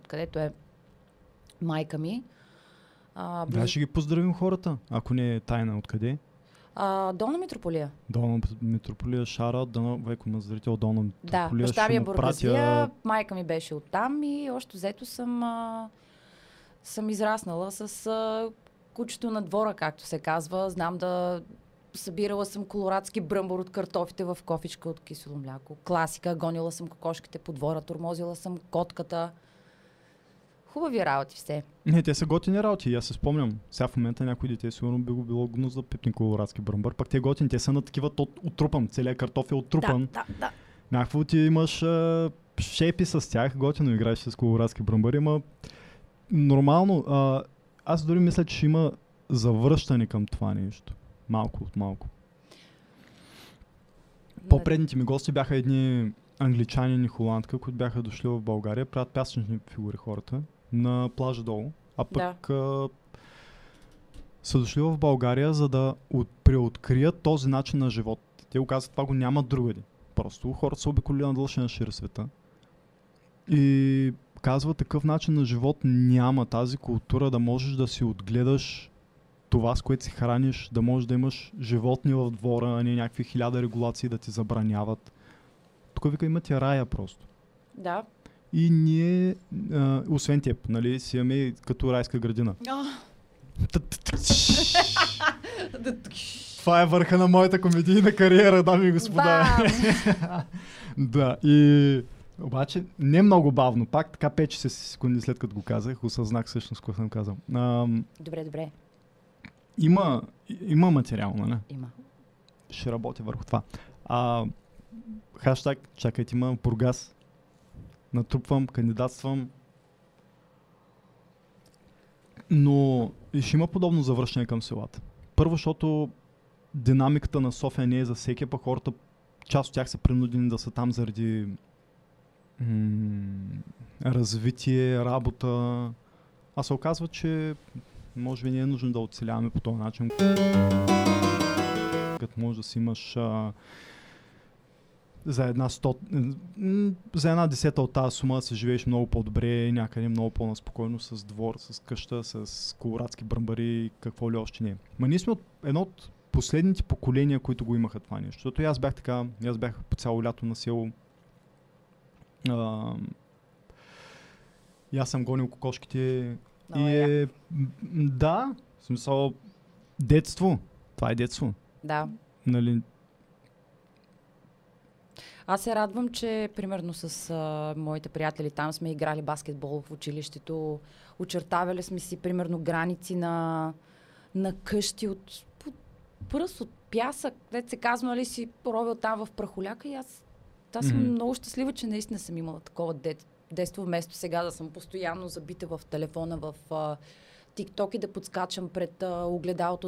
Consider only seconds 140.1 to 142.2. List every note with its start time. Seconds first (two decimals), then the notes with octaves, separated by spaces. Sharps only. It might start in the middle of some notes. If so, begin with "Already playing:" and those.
Already playing: G#4
140.19 G3
140.36 G3
140.53 G2
140.71 G2
140.88 G2 E4 F#4
141.05 G2 D#4 F4
141.22 E3 D#4 F4
141.40 G2 D#4 F4
141.57 E3 E4 F#4
141.75 A3
141.92 E3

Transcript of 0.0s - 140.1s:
откъдето е майка ми. А, Да, ще ги поздравим хората, ако не е тайна откъде. А, Долна Митрополия. Долна Митрополия Шара, Дона, веко има зрител Долна Да, Митрополия. баща ми е бургазия, пратя- майка ми беше оттам и още взето съм, а, съм израснала с а, кучето на двора, както се казва. Знам да събирала съм колорадски бръмбор от картофите в кофичка от кисело мляко. Класика, гонила съм кокошките по двора, тормозила съм котката. Хубави работи все. Не, те са готини работи. Аз се спомням. Сега в момента някой дете сигурно би го било гнус да пипни колорадски бръмбър. Пак те готини. Те са на такива тот, отрупан. Целият картоф е отрупан. Да, да, да. Някакво ти имаш а, шепи с тях. Готино играеш с колорадски бръмбъри, ама нормално. А, аз дори мисля, че има завръщане към това нещо. Малко от малко. По-предните ми гости бяха едни англичанин и холандка, които бяха дошли в България, правят пясъчни фигури хората на плажа долу. А пък а, са дошли в България, за да от, преоткрият този начин на живот. Те го казват, това го няма другаде. Просто хората са обиколи на дължина шира света. И казва, такъв начин на живот няма тази култура да можеш да си отгледаш това, с което си храниш, да можеш да имаш животни в двора, а не някакви хиляда регулации да ти забраняват. Тук вика има ти рая просто. Да. И ние, а, освен теб, нали, си имаме като райска градина. Това е върха на моята комедийна кариера, дами и господа. Да, и обаче не много бавно, пак така 5-6 секунди след като го казах, осъзнах всъщност какво съм казал. А, Добре, добре. има, има материал, нали? Има. Ще работя върху това. А, хаштаг, чакайте, има Бургас. Натрупвам, кандидатствам. Но ще има подобно завръщане към селата. Първо, защото динамиката на София не е за всеки, пък хората, част от тях са принудени да са там заради м- развитие, работа. А се оказва, че може би не е нужно да оцеляваме по този начин,